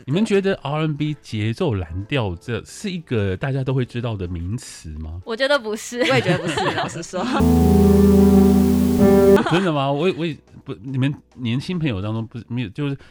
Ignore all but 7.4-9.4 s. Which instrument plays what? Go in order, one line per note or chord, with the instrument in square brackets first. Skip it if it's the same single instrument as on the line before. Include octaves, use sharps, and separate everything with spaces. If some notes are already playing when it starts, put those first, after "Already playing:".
Already playing: [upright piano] E2 A3
[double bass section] G3
G3